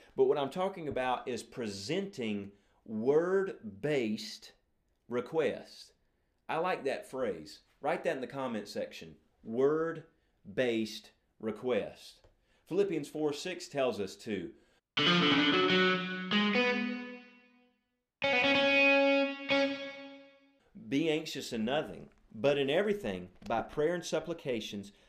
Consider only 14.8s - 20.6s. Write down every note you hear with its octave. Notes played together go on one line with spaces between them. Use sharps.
D3
F3
D3
C#3
D3
F#3
F#3
G#3
B3
C#4
B3
C#4
C#4
C#4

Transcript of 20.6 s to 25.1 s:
be anxious in nothing, but in everything, by prayer and supplications,